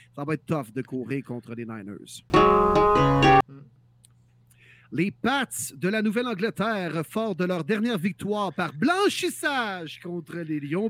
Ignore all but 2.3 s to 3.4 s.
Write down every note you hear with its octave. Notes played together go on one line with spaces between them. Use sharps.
F#3 G#3
G#3
C#3 B4
G4 C#5